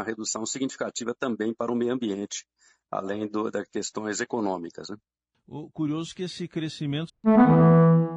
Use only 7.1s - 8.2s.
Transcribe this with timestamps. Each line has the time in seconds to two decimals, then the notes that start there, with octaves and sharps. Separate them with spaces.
7.26 A3
7.37 B3
7.47 E3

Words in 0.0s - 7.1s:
redução significativa também para o meio ambiente, além do, das questões econômicas. Né? O curioso é que esse crescimento